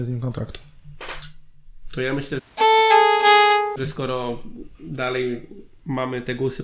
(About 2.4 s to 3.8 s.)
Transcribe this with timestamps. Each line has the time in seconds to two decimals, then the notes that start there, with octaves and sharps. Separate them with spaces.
2.58 A4
2.91 G#4
3.22 G#4